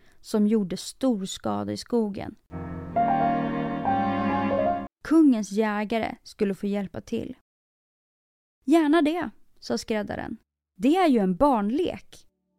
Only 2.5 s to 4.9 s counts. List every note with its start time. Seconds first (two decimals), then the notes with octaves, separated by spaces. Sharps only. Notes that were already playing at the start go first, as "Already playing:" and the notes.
Already playing: F2 C3 D#3
2.96 D#3 G3 A#3 C#4 F4 F5
3.08 G5
3.20 F5
3.85 G#2 G3 C#4 F4 G5
4.30 G#5
4.51 C#5
4.58 D#5
4.66 F5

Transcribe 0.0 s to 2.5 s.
som gjorde stor skada i skogen.